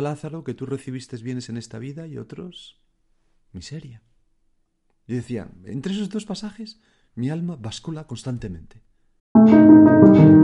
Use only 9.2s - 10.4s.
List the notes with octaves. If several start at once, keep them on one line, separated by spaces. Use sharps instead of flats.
A3
D#4
D#4
D#4
G3
D#3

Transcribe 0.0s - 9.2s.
a Lázaro que tú recibiste bienes en esta vida y otros, miseria. Y decía, entre esos dos pasajes, mi alma bascula constantemente.